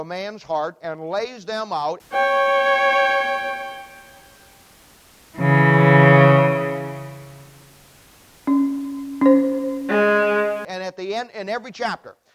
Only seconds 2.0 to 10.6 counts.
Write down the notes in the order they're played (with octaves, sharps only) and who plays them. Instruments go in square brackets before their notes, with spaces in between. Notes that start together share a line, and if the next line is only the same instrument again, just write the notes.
[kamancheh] C#5 [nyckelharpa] G5
[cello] C#3 E3
[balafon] C#4
C#4 C5
[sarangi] G#3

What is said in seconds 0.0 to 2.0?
man's heart and lays them out,